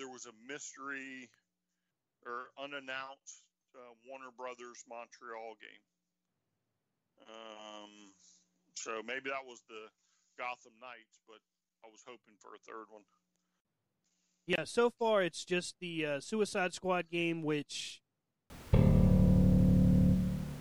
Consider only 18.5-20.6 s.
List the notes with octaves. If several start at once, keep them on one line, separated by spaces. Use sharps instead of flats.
D1 G2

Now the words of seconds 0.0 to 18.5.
There was a mystery or unannounced uh, Warner Brothers Montreal game. Um, so maybe that was the Gotham Knights, but I was hoping for a third one. Yeah, so far it's just the uh, Suicide Squad game, which